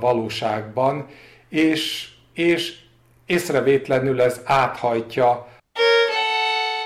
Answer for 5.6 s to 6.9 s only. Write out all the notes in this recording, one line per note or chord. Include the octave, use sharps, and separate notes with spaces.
A#4 C#5
A4 F#5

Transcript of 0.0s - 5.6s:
valóságban, és, és észrevétlenül ez áthajtja